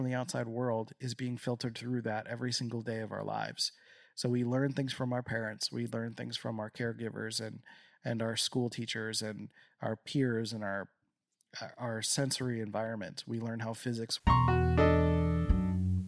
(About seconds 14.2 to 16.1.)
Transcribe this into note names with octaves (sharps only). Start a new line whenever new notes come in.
E2 B2 A#5 C6 C#6
F#4
D4 A4 D#5
F#2